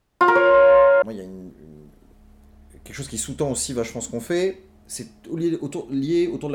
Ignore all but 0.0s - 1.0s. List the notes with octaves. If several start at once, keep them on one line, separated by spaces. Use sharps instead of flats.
F4
A#4
C#5